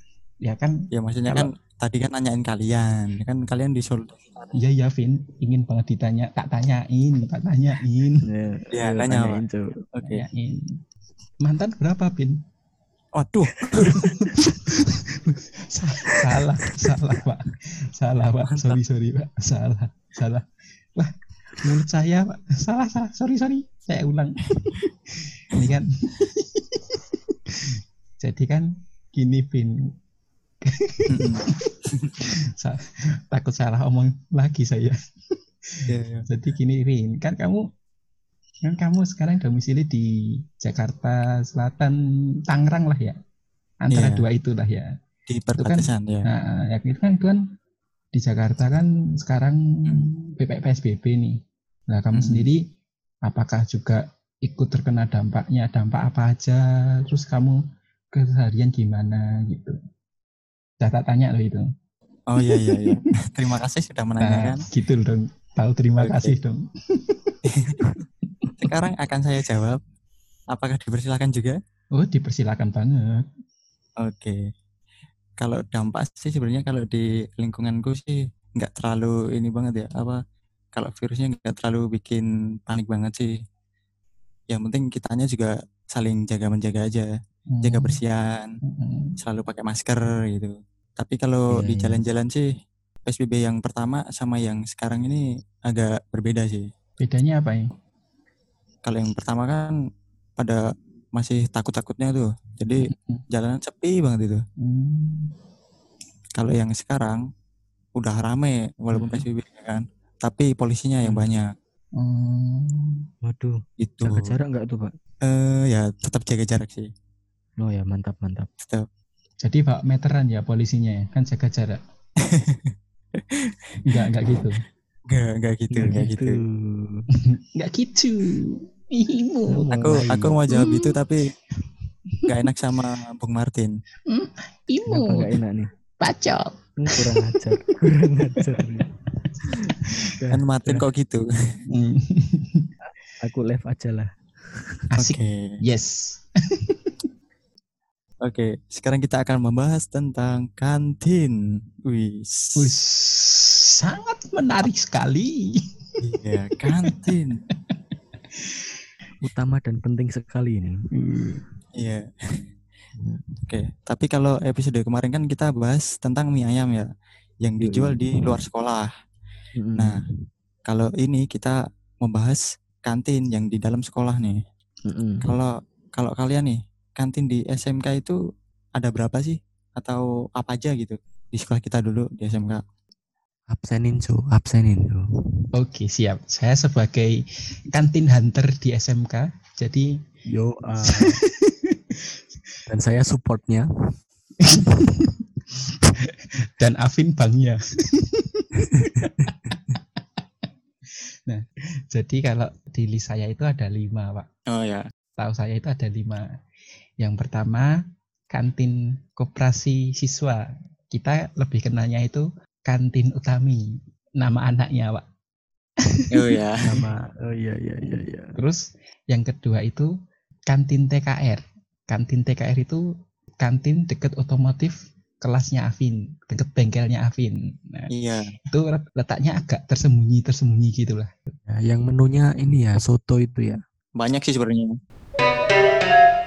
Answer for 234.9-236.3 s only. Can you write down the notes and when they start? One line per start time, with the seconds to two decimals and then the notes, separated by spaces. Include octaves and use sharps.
235.14 C#5
235.19 B3 D5
235.42 D#5
235.50 G3
235.65 E5
235.81 F#3
235.89 F5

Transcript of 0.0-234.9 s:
ya kan ya maksudnya Kalau- kan tadi kan nanyain kalian. Kan kalian di Solo. Iya ya Vin, ingin banget ditanya, tak tanyain, tak tanyain, Ya, Ya, ayo tanya, tanyain, Cuk. oke. Tanyain. Mantan berapa Vin? waduh salah, salah Pak, salah Pak, sorry sorry Pak, salah, salah. Wah, mulut saya Pak, salah salah, sorry sorry, saya ulang. Ini kan, jadi kan gini sa- takut salah omong lagi saya. Iya, iya. Jadi gini Rin, kan kamu kan kamu sekarang domisili di Jakarta Selatan, Tangerang lah ya. Antara Iya. dua itulah ya. Di perbatasan ya Nah, ya itu kan itu kan di Jakarta kan sekarang PP PSBB nih. Nah, kamu Hmm. sendiri apakah juga ikut terkena dampaknya dampak apa aja terus kamu keseharian gimana gitu saya tak tanya loh itu Oh iya iya iya. Terima kasih sudah nah, menanyakan. gitu dong tahu terima Oke. kasih dong Sekarang akan saya jawab. Apakah dipersilakan juga? oh dipersilakan banget Oke. Kalau dampak sih sebenarnya kalau di lingkunganku sih nggak terlalu ini banget ya. Apa? Kalau virusnya nggak terlalu bikin panik banget sih. Yang penting kitanya juga saling jaga menjaga aja, jaga Hmm, bersihan, hmm, selalu pakai masker gitu. Tapi kalau Iya, di iya. jalan-jalan sih PSBB yang pertama sama yang sekarang ini agak berbeda sih. bedanya apa ya Kalau yang pertama kan pada masih takut-takutnya tuh. Jadi Hmm. jalanan sepi banget itu. Hmm, Kalau yang sekarang udah rame walaupun Mhm. PSBB ya kan. Tapi polisinya yang Hmm. banyak. hmm. Waduh, Itu. jaga jarak nggak tuh pak? Eh ya tetap jaga jarak sih. Oh ya mantap mantap. Tetap. jadi pak meteran ya polisinya ya kan jaga jarak Enggak, enggak gitu. Enggak, enggak gitu, enggak gitu. Enggak gitu. Ngomong Aku aku mau jawab Hmm. itu tapi nggak enak sama Bung Martin. Kenapa Imu. nggak enak nih? Bacot. Hmm, kurang ajar, kurang ajar. Kan Martin kok gitu. Hmm. Aku live aja lah. Asik. Oke. Yes. Oke, sekarang kita akan membahas tentang kantin. Wih. Wih, sangat menarik sekali. Iya, kantin. Utama dan penting sekali ini. Iya. Oke, tapi kalau episode kemarin kan kita bahas tentang mie ayam ya, yang Yoi. dijual di luar sekolah. Mm-mm. Nah, kalau ini kita membahas kantin yang di dalam sekolah nih. Mm-mm. Kalau kalau kalian nih, kantin di SMK itu ada berapa sih? Atau apa aja gitu? Di sekolah kita dulu di SMK. Absenin cu, absenin cu. Oke, siap. Saya sebagai kantin hunter di SMK, jadi Yo. ah. dan saya supportnya. dan Afin banknya. nah, jadi kalau di list saya itu ada lima, Pak. Oh ya. Tahu saya itu ada lima. Yang pertama, kantin koperasi siswa. Kita lebih kenalnya itu kantin utami. Nama anaknya, Pak. Oh ya. Nama. Oh iya iya iya iya. Terus yang kedua itu kantin TKR. Kantin TKR itu kantin deket otomotif kelasnya Afin, deket bengkelnya Afin. Nah, Iya. itu letaknya agak tersembunyi tersembunyi gitulah. Ya, yang menunya ini ya soto itu ya. Banyak sih sebenarnya.